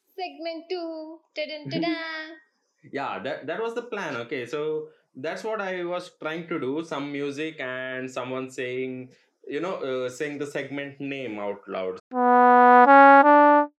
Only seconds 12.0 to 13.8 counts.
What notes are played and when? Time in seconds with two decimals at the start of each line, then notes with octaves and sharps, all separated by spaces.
12.14 B3
12.87 C#4
13.23 D4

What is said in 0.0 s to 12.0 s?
Segment two. Ta-da-da-da. Yeah, that that was the plan. Okay, so that's what I was trying to do. Some music and someone saying, you know, uh, saying the segment name out loud.